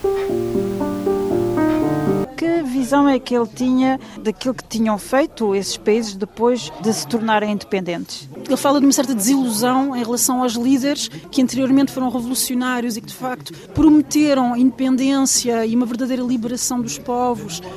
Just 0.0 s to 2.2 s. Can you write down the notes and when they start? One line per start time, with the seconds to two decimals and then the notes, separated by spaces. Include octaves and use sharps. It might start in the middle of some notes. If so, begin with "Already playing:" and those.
0.04 G4
0.29 A#2
0.55 G3
0.80 D4
1.06 G4
1.31 A#2
1.57 D#4
1.82 D3
2.07 G3